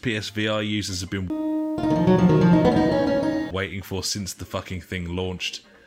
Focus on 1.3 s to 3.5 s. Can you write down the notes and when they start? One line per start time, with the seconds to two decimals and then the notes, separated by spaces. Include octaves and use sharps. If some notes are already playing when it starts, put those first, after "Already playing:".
Already playing: D#4
1.78 F4
1.83 D#4
1.90 D#3
1.96 F3
2.07 F#3
2.19 F3
2.29 D#3
2.41 F3
2.53 D#4
2.65 B3
2.72 C#4
2.76 D#4
2.92 C#4
3.07 C#4
3.23 D#4